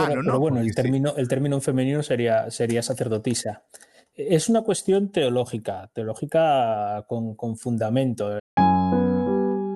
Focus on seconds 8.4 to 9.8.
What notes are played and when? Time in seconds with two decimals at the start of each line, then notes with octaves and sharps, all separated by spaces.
8.57 F#2 G#5
8.92 B3
9.26 G3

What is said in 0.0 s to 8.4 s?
sí, pero, ¿no? Pero bueno, el término, el término femenino sería, sería sacerdotisa. Es una cuestión teológica, teológica con, con fundamento.